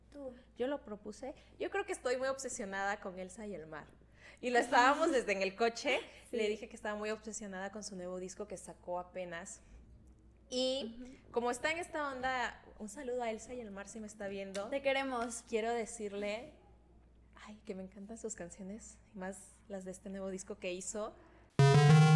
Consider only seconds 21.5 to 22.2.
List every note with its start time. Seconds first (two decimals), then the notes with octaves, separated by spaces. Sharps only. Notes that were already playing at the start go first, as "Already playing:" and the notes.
21.59 C#3
21.74 D3
21.89 D#3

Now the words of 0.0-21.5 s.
Tú. Yo lo propuse. Yo creo que estoy muy obsesionada con Elsa y el mar. Y lo estábamos desde en el coche. Le dije que estaba muy obsesionada con su nuevo disco que sacó apenas. Y como está en esta onda, un saludo a Elsa y el mar si me está viendo. Te queremos. Quiero decirle, ay, que me encantan sus canciones, y más las de este nuevo disco que hizo